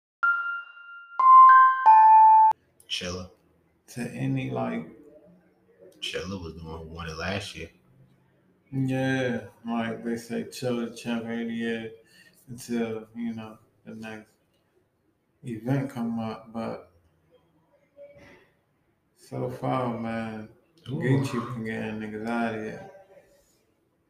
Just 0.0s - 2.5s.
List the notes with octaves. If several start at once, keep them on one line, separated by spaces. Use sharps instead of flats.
F6
C6
G6
A5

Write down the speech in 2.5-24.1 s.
Chilla. To any like Chilla was the one who won it last year. Yeah, like they say Chilla champion of the year until, you know, the next event come up. But so far, man, Ooh. Geechi been getting niggas out of here.